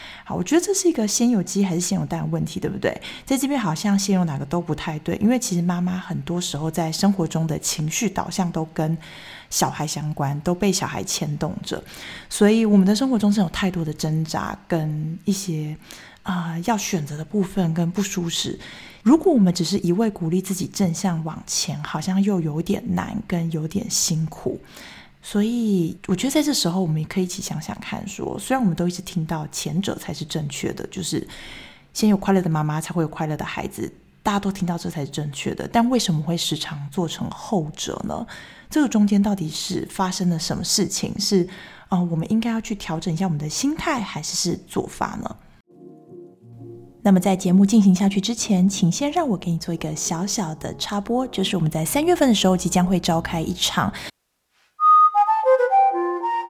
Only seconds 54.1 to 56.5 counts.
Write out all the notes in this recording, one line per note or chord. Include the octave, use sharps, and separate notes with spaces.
D#6
G#5
A5
C5
B4
G5
F4
A#5